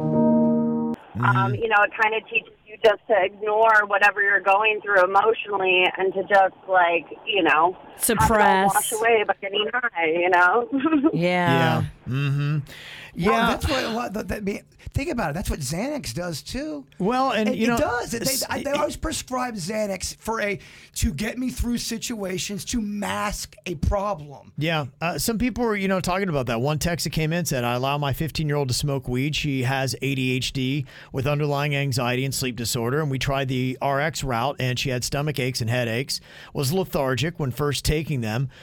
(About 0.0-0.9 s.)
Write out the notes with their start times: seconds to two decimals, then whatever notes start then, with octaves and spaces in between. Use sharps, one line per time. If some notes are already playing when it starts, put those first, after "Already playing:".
Already playing: D#3 A#3 D#4
0.13 A#3 D#4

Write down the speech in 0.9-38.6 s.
Um, you know, it kind of teaches you just to ignore whatever you're going through emotionally and to just like, you know, have it all Suppress. wash away by getting high. You know. Yeah. Mm-hmm. Yeah, that's what a lot. That, that, mean, think about it. That's what Xanax does too. Well, and it, you know, it does. They, I, they always prescribe Xanax for a to get me through situations to mask a problem. Yeah, uh, some people were, you know, talking about that. One text that came in said, "I allow my 15 year old to smoke weed. She has ADHD with underlying anxiety and sleep disorder, and we tried the RX route, and she had stomach aches and headaches. Was lethargic when first taking them.